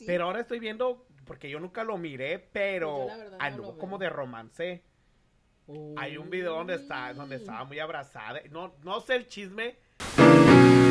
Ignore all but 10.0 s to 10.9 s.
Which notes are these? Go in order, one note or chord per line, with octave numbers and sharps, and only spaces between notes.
C#3 E3 A#3 D4
B2 F#3 C#4